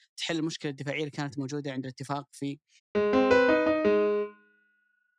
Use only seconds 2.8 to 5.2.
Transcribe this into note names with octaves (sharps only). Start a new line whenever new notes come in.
G#3
C4
B4
D#4
D#4
G#3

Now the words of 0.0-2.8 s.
تحل المشكلة الدفاعيه اللي كانت موجودة عند الاتفاق في